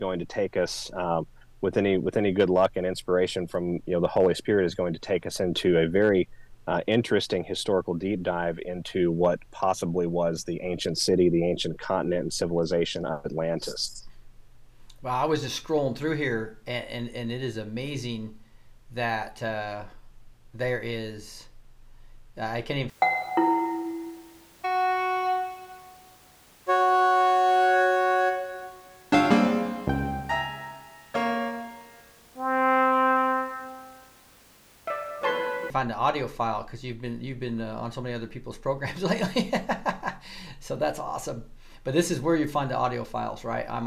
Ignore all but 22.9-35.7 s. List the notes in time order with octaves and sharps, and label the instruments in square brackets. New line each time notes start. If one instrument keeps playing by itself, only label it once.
[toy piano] F#5
E4
[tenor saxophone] F#4
[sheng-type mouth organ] F#4 C#5
[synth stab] G1 A2 E6 [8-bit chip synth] D4 F5 [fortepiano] F4 G4 C#5
[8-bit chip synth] G3 A#3 [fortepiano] C4 [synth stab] G#4
[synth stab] C#2 G5
[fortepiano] E5 G#5 A#5
A#3 C#5
[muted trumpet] C4
[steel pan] D5 E5
[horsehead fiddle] B4 [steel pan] C#5 A5 C6